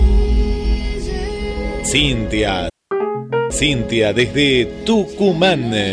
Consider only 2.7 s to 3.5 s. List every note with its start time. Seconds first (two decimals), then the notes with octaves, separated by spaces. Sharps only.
2.91 G4
3.00 A3 G#4
3.15 C3
3.30 C3 A#4